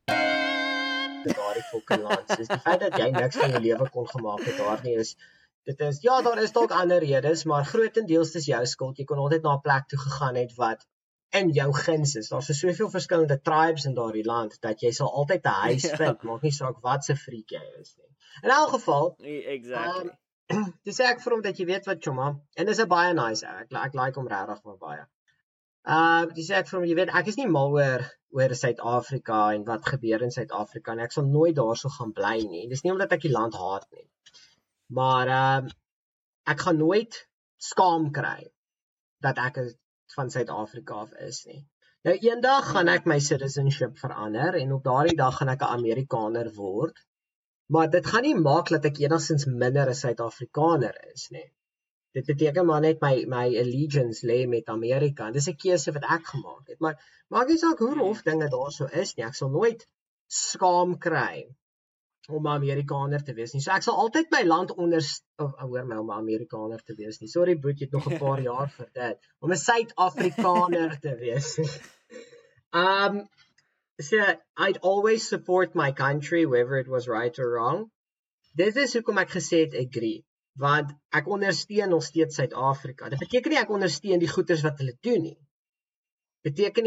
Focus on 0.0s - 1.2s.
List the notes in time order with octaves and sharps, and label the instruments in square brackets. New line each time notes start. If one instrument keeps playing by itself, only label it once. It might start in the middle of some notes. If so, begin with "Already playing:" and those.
[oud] C#4 D#4 [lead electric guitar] C5 [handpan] F5 F#5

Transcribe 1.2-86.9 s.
in daardie fucking land soos die feit dat jy niks van jou lewe kon gemaak het daar nie is dit is ja daar is dalk ander redes maar grootendeels is jou skuld. Jy kon altyd na 'n plek toe gegaan het wat in jou guns is. Daar's so soveel verskillende tribes in daardie land dat jy sal altyd 'n huis Ja. vind. Maak nie saak wat se freak jy is nie. In elk geval Nee, Exactly. dis ek vir hom dat jy weet wat chomma en dis 'n baie nice ou. ek ek like hom regtig baie baie. Uh dis ek vir hom jy weet ek is nie mal oor oor Suid-Afrika en wat gebeur in Suid-Afrika en ek sal nooit daarso gaan bly nie. Dis nie omdat ek die land haat nie maar uh ek gaan nooit skaam kry dat ek is- van Suid-Afrika af is nie nou eendag gaan ek my citizenship verander en op daardie dag gaan ek 'n Amerikaner word Maar dit gaan nie maak dat ek enigstens minder 'n Suid-Afrikaner is nie. Dit beteken maar net my my allegiance lê met Amerika. Dis 'n keuse wat ek gemaak het. Maar maak nie saak hoe rof dinge daarso is nie. Ek sal nooit skaam kry om 'n Amerikaner te wees nie. So ek sal altyd my land onder of hoor my om 'n Amerikaner te wees nie. Sorry Boet, jy het nog 'n paar jaar vir dit om 'n Suid-Afrikaner te wees. Um so I'd always support my country whether it was right or wrong. Dit is hoekom ek gesê het agree, want ek ondersteun nog steeds Suid-Afrika. Dit beteken nie ek ondersteun die goeders wat hulle doen nie. Beteken